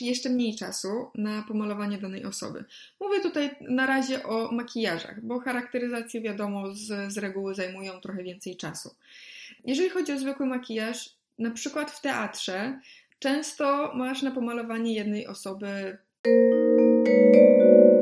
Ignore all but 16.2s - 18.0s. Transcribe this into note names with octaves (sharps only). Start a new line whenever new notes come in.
A#3 A#4 C5
D#4
A#3
G#3 B4 C#5
B3 C5 D5
F#4